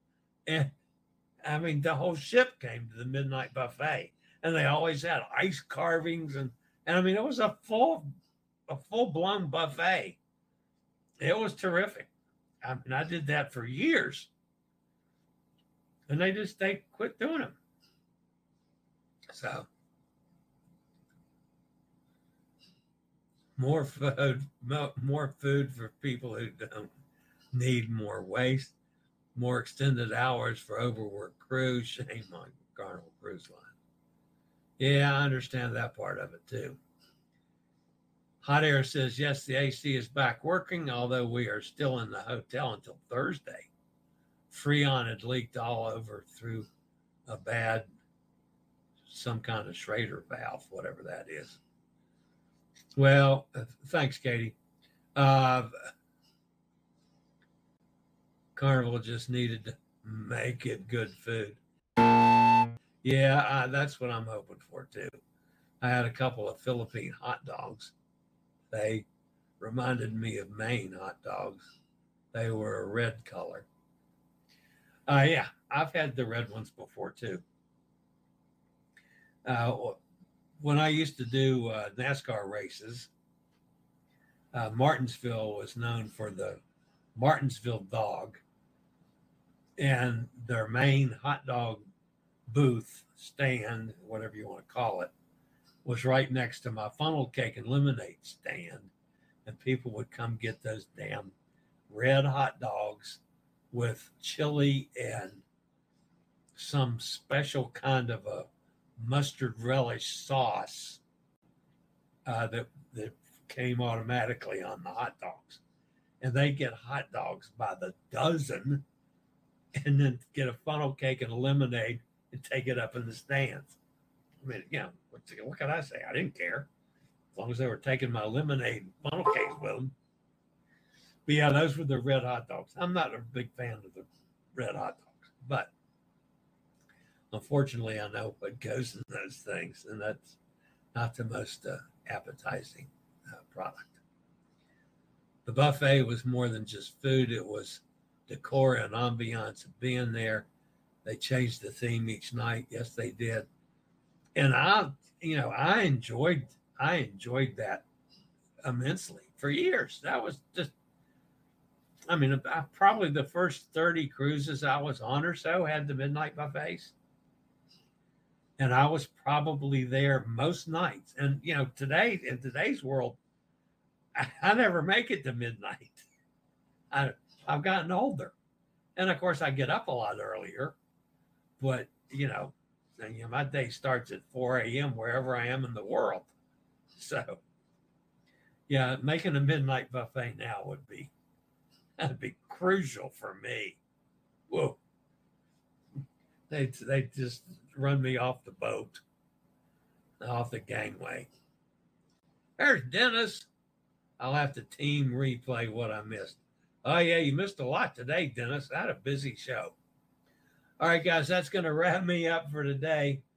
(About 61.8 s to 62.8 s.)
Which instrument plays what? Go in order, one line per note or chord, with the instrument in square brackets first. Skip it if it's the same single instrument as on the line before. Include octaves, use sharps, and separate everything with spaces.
[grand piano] A#2 [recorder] A5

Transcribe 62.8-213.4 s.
Yeah, uh, that's what I'm hoping for too. I had a couple of Philippine hot dogs. They reminded me of Maine hot dogs. They were a red color. Uh, yeah, I've had the red ones before too. Uh, when I used to do uh, NASCAR races, uh, Martinsville was known for the Martinsville dog, and their main hot dog booth stand, whatever you want to call it, was right next to my funnel cake and lemonade stand. And people would come get those damn red hot dogs with chili and some special kind of a mustard relish sauce uh, that, that came automatically on the hot dogs. And they get hot dogs by the dozen and then get a funnel cake and a lemonade and take it up in the stands. I mean, you know, what, can I say? I didn't care as long as they were taking my lemonade and funnel cakes with them. But yeah, those were the red hot dogs. I'm not a big fan of the red hot dogs, but unfortunately, I know what goes in those things, and that's not the most uh, appetizing uh, product. The buffet was more than just food; it was decor and ambiance of being there. They changed the theme each night. Yes, they did, and I, you know, I enjoyed I enjoyed that immensely for years. That was just I mean, probably the first 30 cruises I was on or so had the midnight buffets. And I was probably there most nights. And, you know, today, in today's world, I, I never make it to midnight. I, I've gotten older. And of course, I get up a lot earlier. But, you know, you know my day starts at 4 a.m. wherever I am in the world. So, yeah, making a midnight buffet now would be That'd be crucial for me. Whoa. They they just run me off the boat, off the gangway. There's Dennis. I'll have to team replay what I missed. Oh yeah, you missed a lot today, Dennis. I had a busy show. All right, guys, that's going to wrap me up for today.